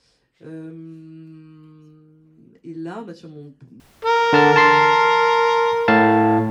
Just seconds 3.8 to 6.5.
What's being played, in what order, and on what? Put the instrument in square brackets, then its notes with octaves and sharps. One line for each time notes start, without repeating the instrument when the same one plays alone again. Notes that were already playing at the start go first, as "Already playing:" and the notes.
[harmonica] A#4
[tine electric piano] D3 A5 F6
A5 C6 C7
A2 F5 A5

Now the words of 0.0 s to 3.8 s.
Euh, et là, bah, sur mon